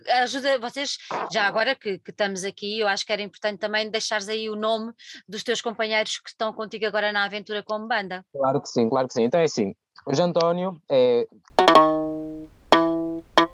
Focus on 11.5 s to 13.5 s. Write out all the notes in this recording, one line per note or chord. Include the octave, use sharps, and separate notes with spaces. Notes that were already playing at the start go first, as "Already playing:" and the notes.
F#3
E3
D#3
E3
E3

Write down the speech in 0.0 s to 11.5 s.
ajuda vocês, já agora que, que, estamos aqui, eu acho que era importante também deixares aí o nome dos teus companheiros que estão contigo agora na aventura como banda. Claro que sim, claro que sim. Então é assim, o António é